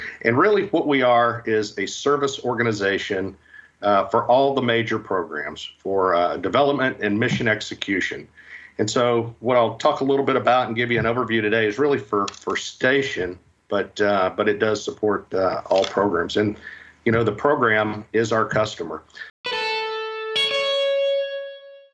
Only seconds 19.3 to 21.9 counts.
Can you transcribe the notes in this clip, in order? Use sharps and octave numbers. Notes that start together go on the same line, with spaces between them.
B4
A4
C#5
C#5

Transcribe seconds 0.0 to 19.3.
And really, what we are is a service organization uh, for all the major programs for uh, development and mission execution. And so, what I'll talk a little bit about and give you an overview today is really for, for station but uh, but it does support uh, all programs. And you know, the program is our customer.